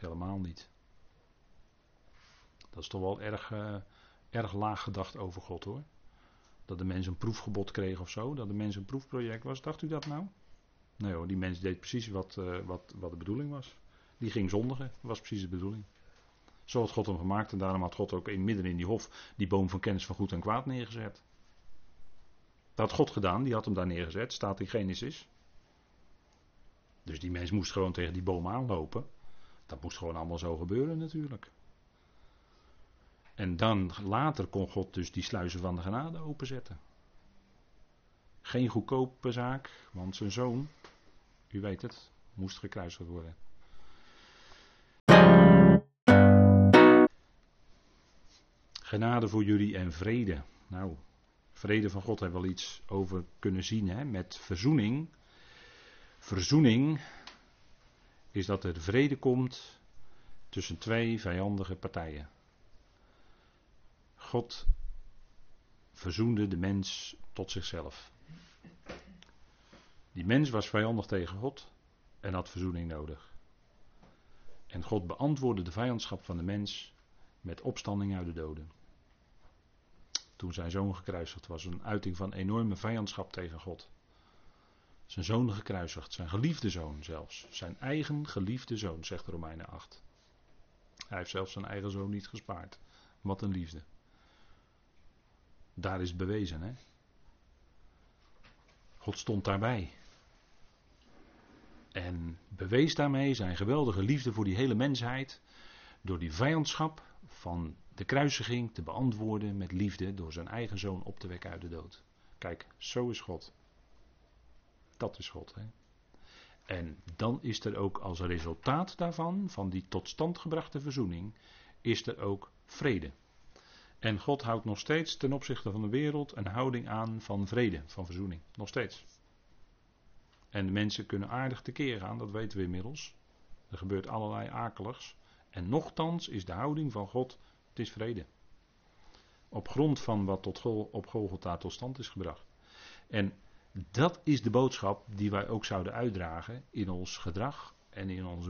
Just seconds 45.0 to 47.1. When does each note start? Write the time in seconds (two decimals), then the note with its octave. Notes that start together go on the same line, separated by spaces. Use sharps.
45.09 C#2 F3 G3 D#5 G#5
46.08 G2 B3
46.73 B3 D#4 F#4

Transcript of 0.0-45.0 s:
Helemaal niet. Dat is toch wel erg, uh, erg laag gedacht over God hoor. Dat de mens een proefgebod kreeg of zo. Dat de mens een proefproject was. Dacht u dat nou? Nee hoor, die mens deed precies wat, uh, wat, wat de bedoeling was. Die ging zondigen, was precies de bedoeling. Zo had God hem gemaakt en daarom had God ook in, midden in die hof die boom van kennis van goed en kwaad neergezet. Dat had God gedaan, die had hem daar neergezet, staat in Genesis. Dus die mens moest gewoon tegen die boom aanlopen. Dat moest gewoon allemaal zo gebeuren natuurlijk. En dan later kon God dus die sluizen van de genade openzetten. Geen goedkope zaak, want zijn zoon, u weet het, moest gekruisigd worden.